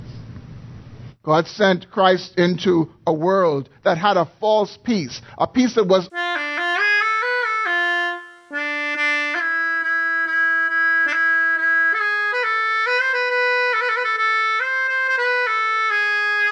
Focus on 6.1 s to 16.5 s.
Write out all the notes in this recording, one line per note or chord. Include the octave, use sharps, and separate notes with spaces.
F4
D4
F4
G#4
A4
B4
A4
F4
D4
D4
F4
E4
E4
E4
E4
D4
E4
E4
A4
G#4
B4
A4
B4
C5
B4
B4
A4
B4
A4
B4
A4
A4
C5
C5
C5
B4
A4
G#4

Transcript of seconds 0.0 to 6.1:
God sent Christ into a world that had a false peace, a peace that was